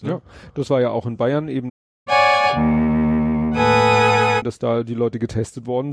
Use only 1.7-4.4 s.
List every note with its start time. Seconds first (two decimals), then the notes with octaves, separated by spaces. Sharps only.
2.09 C#5 D5 F#5 G#5
2.54 D#2
3.55 A2 A4 B4 F#5 G#5 D#6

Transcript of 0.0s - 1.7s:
Ne? Ja. Das war ja auch in Bayern eben,